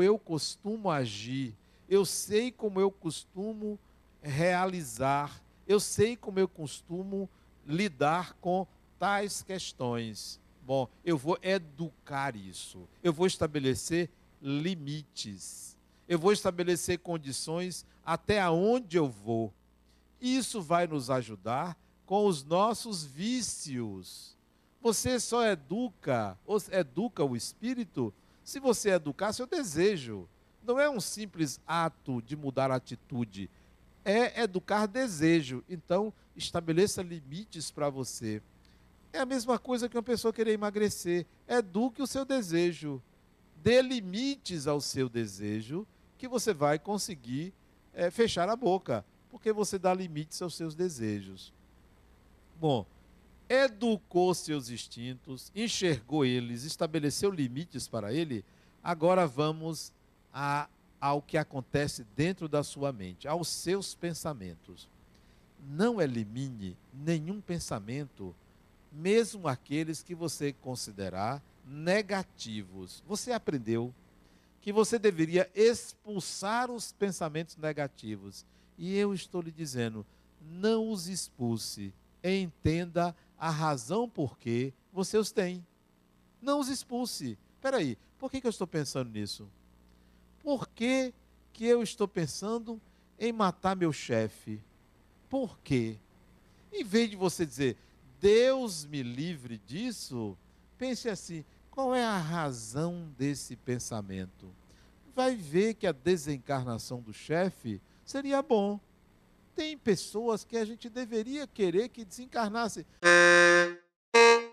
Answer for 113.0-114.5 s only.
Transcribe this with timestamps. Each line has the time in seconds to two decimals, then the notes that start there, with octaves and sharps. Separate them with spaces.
113.04 F3
114.15 A#3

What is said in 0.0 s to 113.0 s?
eu costumo agir, eu sei como eu costumo realizar, eu sei como eu costumo lidar com tais questões. Bom, eu vou educar isso, eu vou estabelecer limites eu vou estabelecer condições até aonde eu vou. Isso vai nos ajudar com os nossos vícios. Você só educa, educa o espírito se você educar seu desejo. Não é um simples ato de mudar a atitude, é educar desejo. Então, estabeleça limites para você. É a mesma coisa que uma pessoa querer emagrecer. Eduque o seu desejo. Dê limites ao seu desejo, que você vai conseguir é, fechar a boca, porque você dá limites aos seus desejos. Bom, educou seus instintos, enxergou eles, estabeleceu limites para ele, agora vamos a, ao que acontece dentro da sua mente, aos seus pensamentos. Não elimine nenhum pensamento, mesmo aqueles que você considerar negativos. Você aprendeu que você deveria expulsar os pensamentos negativos. E eu estou lhe dizendo, não os expulse. Entenda a razão por que você os tem. Não os expulse. Espera aí, por que, que eu estou pensando nisso? Por que, que eu estou pensando em matar meu chefe? Por quê? Em vez de você dizer, Deus me livre disso, pense assim: qual é a razão desse pensamento? Vai ver que a desencarnação do chefe seria bom. Tem pessoas que a gente deveria querer que desencarnasse,